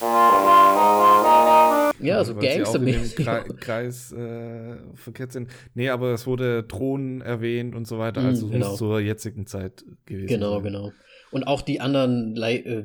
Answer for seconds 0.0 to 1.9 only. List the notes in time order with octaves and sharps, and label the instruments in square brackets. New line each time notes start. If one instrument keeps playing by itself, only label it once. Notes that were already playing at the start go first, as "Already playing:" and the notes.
Already playing: [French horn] A#2
[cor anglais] F4
[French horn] G2
[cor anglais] F4
[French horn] G#2 [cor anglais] D#4
[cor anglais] F4
[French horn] A#2 [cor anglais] D#4
[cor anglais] D#4
D4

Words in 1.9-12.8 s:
Ja, also, so Gangster-mäßig. Kreis äh, verkehrt sind. Nee, aber es wurde Thron erwähnt und so weiter, also mm, genau. zur jetzigen Zeit gewesen. Genau, sein. genau. Und auch die anderen, äh,